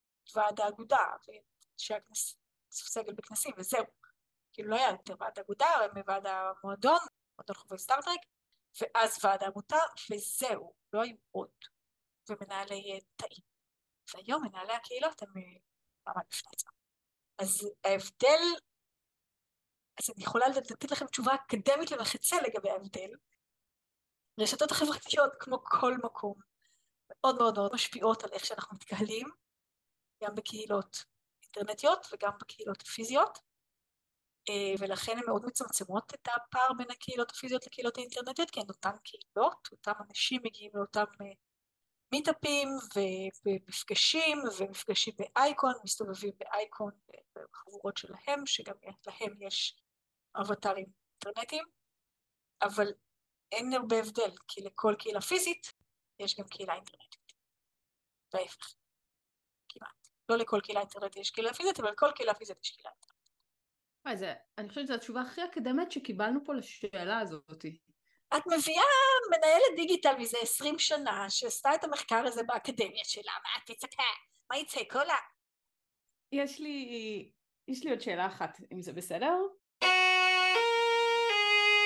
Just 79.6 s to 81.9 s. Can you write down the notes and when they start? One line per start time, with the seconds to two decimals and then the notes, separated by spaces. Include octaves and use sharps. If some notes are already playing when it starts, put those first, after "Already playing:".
79.82 F#4
80.55 A#4
81.29 G#4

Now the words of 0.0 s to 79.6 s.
ועד האגודה, סגל בכנסים, וזהו. כאילו לא היה יותר ועד האגודה, הם ועד המועדון, מועדון חובבי סטארטרק, ואז ועד העמותה, וזהו, לא היו עוד, ומנהלי אה, תאים. והיום מנהלי הקהילות הם אה, מעמד בפני עצמם. אז ההבדל, אז אני יכולה לתת לכם תשובה אקדמית למחצה לגבי ההבדל. רשתות החברתיות, כמו כל מקום, מאוד מאוד מאוד משפיעות על איך שאנחנו מתקהלים, גם בקהילות אינטרנטיות וגם בקהילות הפיזיות. אה, ולכן הן מאוד מצמצמות את הפער בין הקהילות הפיזיות לקהילות האינטרנטיות, כי הן אותן קהילות, אותם אנשים מגיעים לאותם אה, מיטאפים ומפגשים, ומפגשים באייקון, מסתובבים באייקון בחבורות שלהם, שגם להם יש אבטרים אינטרנטיים, אבל אין הרבה הבדל, כי לכל קהילה פיזית יש גם קהילה אינטרנטית. וההפך, כמעט. לא לכל קהילה אינטרנטית יש קהילה פיזית, אבל לכל קהילה פיזית יש קהילה אינטרנטית. זה, אני חושבת שזו התשובה הכי אקדמית שקיבלנו פה לשאלה הזאת. את מביאה מנהלת דיגיטל מזה 20 שנה, שעשתה את המחקר הזה באקדמיה שלה, מה את תצפה? מה יצא קולה? יש לי, יש לי עוד שאלה אחת, אם זה בסדר?